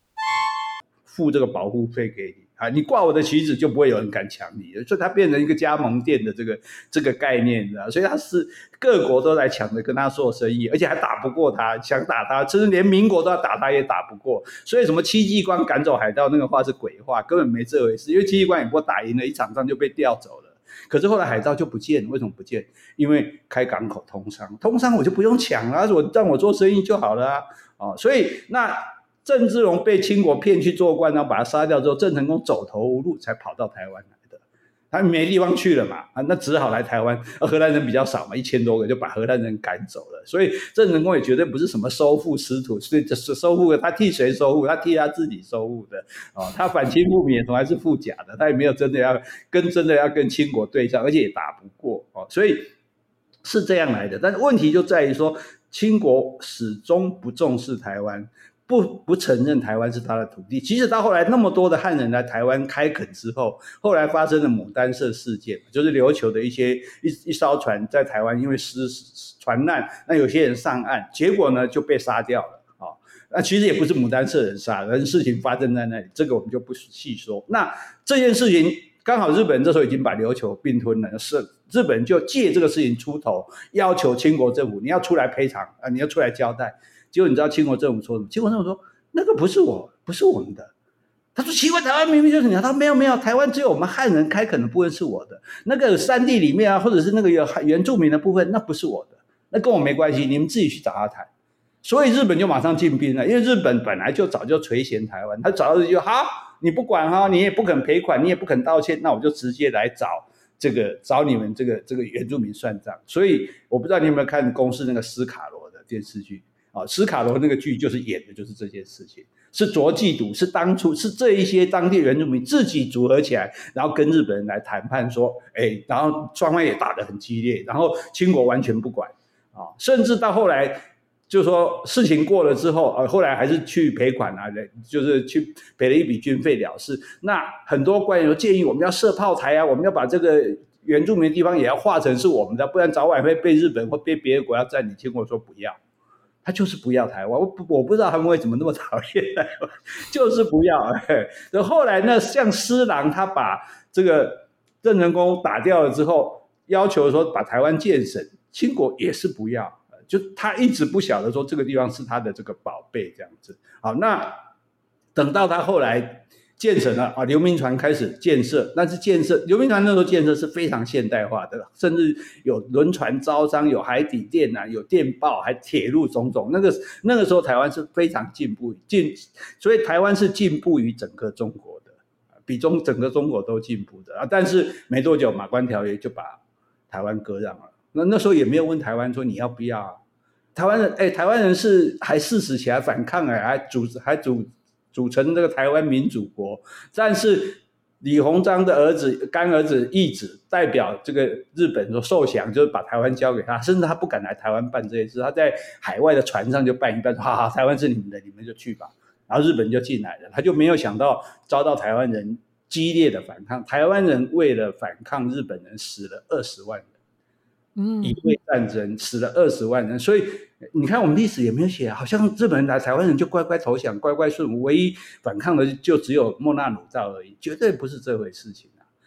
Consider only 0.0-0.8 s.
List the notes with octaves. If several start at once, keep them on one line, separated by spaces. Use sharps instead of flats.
A5 C6 C#6